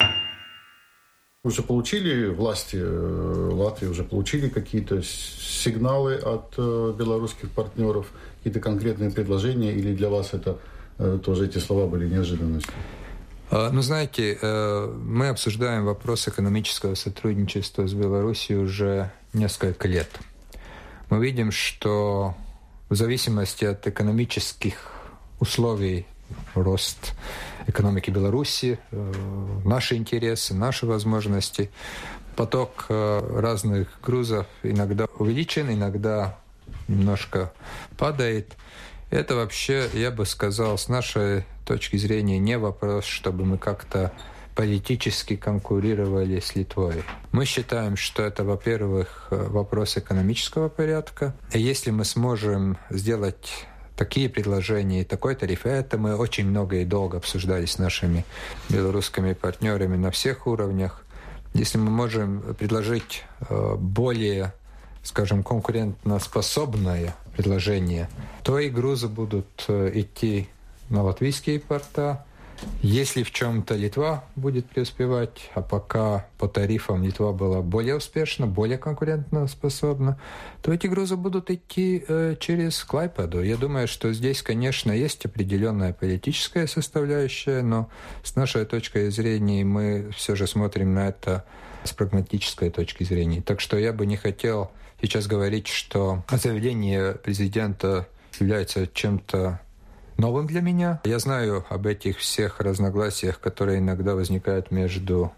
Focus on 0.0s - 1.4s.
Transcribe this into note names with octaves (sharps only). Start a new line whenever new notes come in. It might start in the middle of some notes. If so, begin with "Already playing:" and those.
F7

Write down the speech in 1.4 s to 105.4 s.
уже получили, власти э, Латвии уже получили какие-то сигналы от белорусских партнеров, какие-то конкретные предложения, или для вас это тоже эти слова были неожиданностью? Ну, знаете, мы обсуждаем вопрос экономического сотрудничества с Беларусью уже несколько лет. Мы видим, что в зависимости от экономических условий рост экономики Беларуси, э, наши интересы, наши возможности. Поток э, разных грузов иногда увеличен, иногда немножко падает. Это вообще, я бы сказал, с нашей точки зрения не вопрос, чтобы мы как-то политически конкурировали с Литвой. Мы считаем, что это, во-первых, вопрос экономического порядка. И если мы сможем сделать такие предложения и такой тариф. Это мы очень много и долго обсуждали с нашими белорусскими партнерами на всех уровнях. Если мы можем предложить э, более, скажем, конкурентоспособное предложение, то и грузы будут э, идти на латвийские порта, если в чем-то Литва будет преуспевать, а пока по тарифам Литва была более успешна, более конкурентно способна, то эти грузы будут идти э, через Клайпеду. Я думаю, что здесь, конечно, есть определенная политическая составляющая, но с нашей точки зрения мы все же смотрим на это с прагматической точки зрения. Так что я бы не хотел сейчас говорить, что заявление президента является чем-то новым для меня. Я знаю об этих всех разногласиях, которые иногда возникают между